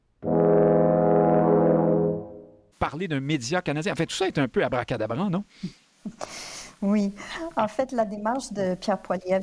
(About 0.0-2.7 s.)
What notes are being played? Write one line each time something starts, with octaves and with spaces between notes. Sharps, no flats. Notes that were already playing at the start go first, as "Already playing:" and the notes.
E2 G#2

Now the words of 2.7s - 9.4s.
parler d'un média canadien? En fait, tout ça est un peu abracadabrant, non? Oui, en fait, la démarche de Pierre Poilievre,